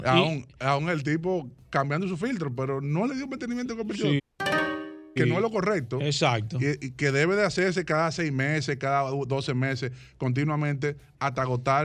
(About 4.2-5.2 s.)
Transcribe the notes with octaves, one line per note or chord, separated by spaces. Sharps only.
G4
D5
D#4
C#5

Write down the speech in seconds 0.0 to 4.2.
Y- Aún, aún el tipo cambiando su filtro, pero no le dio mantenimiento competitivo, Sí.